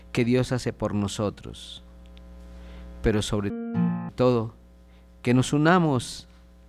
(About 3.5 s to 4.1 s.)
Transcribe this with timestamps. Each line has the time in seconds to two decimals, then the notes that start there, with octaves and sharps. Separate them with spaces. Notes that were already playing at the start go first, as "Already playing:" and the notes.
Already playing: A#3
3.74 A#2 F3